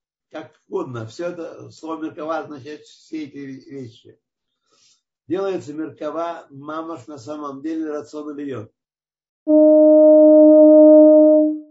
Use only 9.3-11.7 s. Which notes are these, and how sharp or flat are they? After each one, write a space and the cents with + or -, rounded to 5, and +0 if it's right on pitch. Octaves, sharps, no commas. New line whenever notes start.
D#4 -25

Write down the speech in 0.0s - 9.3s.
как угодно. Все это, слово меркава означает все эти вещи делается меркава мамаш на самом деле рацион льет.